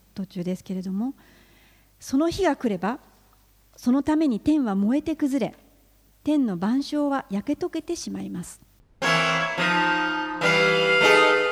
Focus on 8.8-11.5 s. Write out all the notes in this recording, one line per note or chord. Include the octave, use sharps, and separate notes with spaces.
E3 A#3 C4 E4 C#5
F3 D#4
E3 G3 B4 F5
A3 D#4 G#4